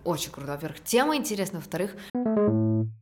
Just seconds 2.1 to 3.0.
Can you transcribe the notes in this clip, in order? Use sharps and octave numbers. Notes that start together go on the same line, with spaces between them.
B3
A3
G#3
A2